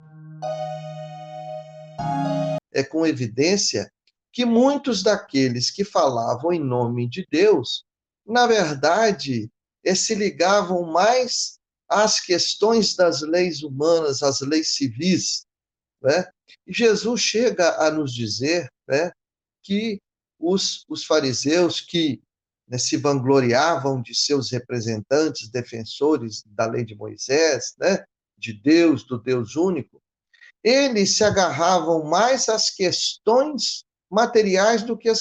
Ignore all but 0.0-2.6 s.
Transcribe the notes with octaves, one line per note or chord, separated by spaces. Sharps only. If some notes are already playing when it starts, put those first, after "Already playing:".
Already playing: D#3
D#5 F#5
D#3 F#3 C#4 F5 G#5
D#5 F#5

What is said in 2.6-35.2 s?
é com evidência que muitos daqueles que falavam em nome de Deus, na verdade, é, se ligavam mais as questões das leis humanas, as leis civis, né? Jesus chega a nos dizer, né, que os, os fariseus que né, se vangloriavam de seus representantes, defensores da lei de Moisés, né, de Deus, do Deus único, eles se agarravam mais às questões materiais do que às